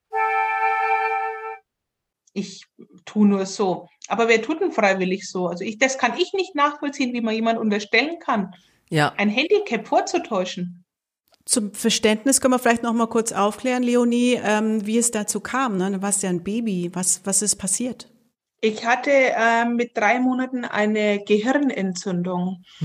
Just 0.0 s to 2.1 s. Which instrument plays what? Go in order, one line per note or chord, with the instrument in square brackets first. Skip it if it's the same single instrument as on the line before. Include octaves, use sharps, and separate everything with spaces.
[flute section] A4 G5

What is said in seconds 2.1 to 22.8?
ich tu nur so. Aber wer tut denn freiwillig so? Also ich, das kann ich nicht nachvollziehen, wie man jemand unterstellen kann, Ja, ein Handicap vorzutäuschen. Zum Verständnis können wir vielleicht noch mal kurz aufklären, Leonie, ähm, wie es dazu kam. Ne? Du warst ja ein Baby. Was, was ist passiert? Ich hatte ähm, mit drei Monaten eine Gehirnentzündung